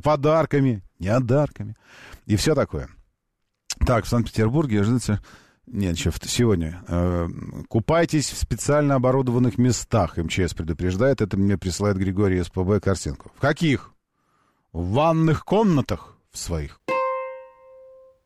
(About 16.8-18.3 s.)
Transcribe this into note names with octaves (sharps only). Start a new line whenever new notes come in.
C5 A#5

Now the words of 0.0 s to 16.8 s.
подарками, не отдарками. И все такое. Так, в Санкт-Петербурге ожидается... Нет, еще сегодня. Э, купайтесь в специально оборудованных местах, МЧС предупреждает. Это мне присылает Григорий СПБ картинку. В каких? В ванных комнатах в своих